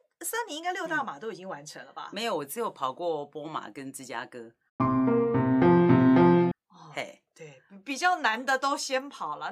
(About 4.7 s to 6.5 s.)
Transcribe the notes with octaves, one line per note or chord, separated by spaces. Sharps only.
C3 C6 D6
A#3
C3
F3
C3
F3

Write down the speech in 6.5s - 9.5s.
哦，嘿，对，比较难的都先跑了。